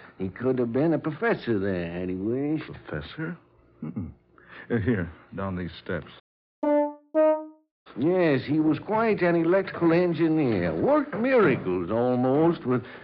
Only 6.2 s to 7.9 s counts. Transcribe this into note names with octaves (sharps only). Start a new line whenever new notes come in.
D4
D#4